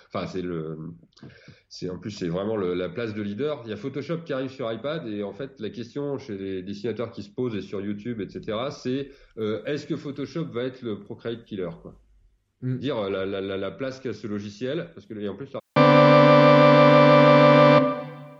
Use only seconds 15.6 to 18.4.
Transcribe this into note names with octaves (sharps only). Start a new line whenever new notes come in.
D3 B3 C4 D5